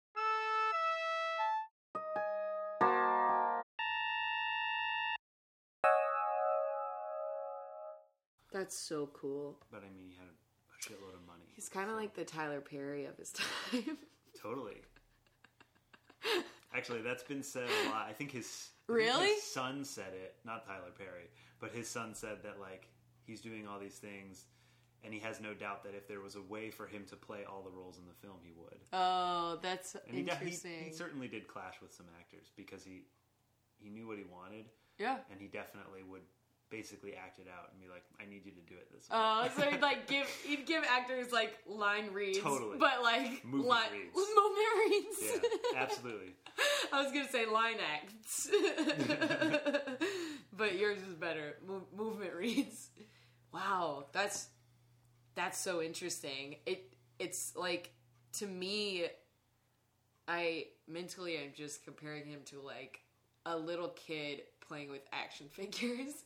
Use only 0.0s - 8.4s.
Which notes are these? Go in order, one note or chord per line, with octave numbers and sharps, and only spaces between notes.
A4 E6
E5
A5
D#5
G#5
A#3 F#4 C5 A5
G5
A5 A#5
C#5 D#5 F#5 G#5 D#6 E6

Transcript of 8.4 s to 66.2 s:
that's so cool. But I mean, he had a, a shitload of money. He's kind of so- like the Tyler Perry of his time. Totally. Actually, that's been said a lot. I think his Really? his son said it, not Tyler Perry, but his son said that like he's doing all these things, and he has no doubt that if there was a way for him to play all the roles in the film, he would. Oh, that's And he, he, interesting. he certainly did clash with some actors because he he knew what he wanted, yeah. and he definitely would basically act it out and be like, "I need you to do it this way." Oh, so he'd like give he'd give actors like line reads, Totally. but like Movement line reads. movement reads. yeah, absolutely. I was gonna say line acts, but yours is better. Mo- movement reads. Wow, that's that's so interesting. It it's like to me, I mentally I'm just comparing him to like a little kid playing with action figures.